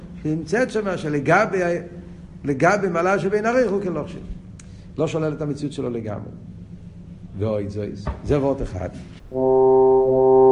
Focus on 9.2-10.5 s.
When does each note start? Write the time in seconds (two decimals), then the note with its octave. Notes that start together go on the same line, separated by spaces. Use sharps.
9.34 C3
10.07 C3